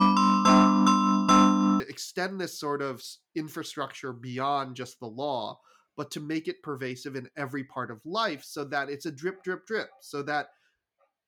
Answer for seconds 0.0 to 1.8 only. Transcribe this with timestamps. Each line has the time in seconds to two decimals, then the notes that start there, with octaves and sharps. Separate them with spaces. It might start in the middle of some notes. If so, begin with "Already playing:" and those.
Already playing: G3 B3 D4 B5 D6
0.17 C6 E6
0.45 G3 B3 D4 C6 E6
0.87 C6 E6
1.28 G3 B3 D4 C6 E6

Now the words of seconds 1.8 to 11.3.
extend this sort of infrastructure beyond just the law, but to make it pervasive in every part of life so that it's a drip drip drip so that